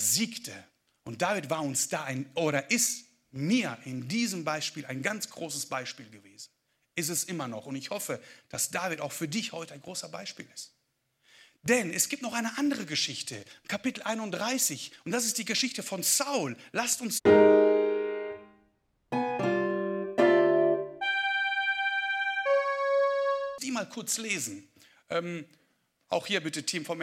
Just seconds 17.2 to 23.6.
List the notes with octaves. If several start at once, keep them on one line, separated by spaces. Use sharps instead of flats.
G#3 D#4 G4 A#4
B3 G#5
G3 F4
D2 F4 G4 D5 E5
G5
C#5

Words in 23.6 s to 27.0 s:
die mal kurz lesen. Ähm, auch hier bitte Team vom